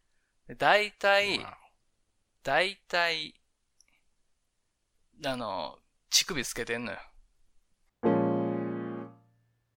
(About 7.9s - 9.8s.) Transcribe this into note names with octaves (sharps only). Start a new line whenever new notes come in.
A#2 F3 G#3 C#4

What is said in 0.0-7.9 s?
で大体、Wow. 大体、あの、乳首つけてんのよ。